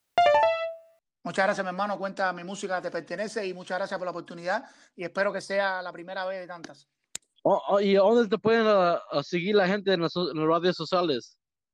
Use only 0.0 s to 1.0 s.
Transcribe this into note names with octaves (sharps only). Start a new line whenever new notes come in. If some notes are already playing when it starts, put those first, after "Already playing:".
F5
D5
A5
E5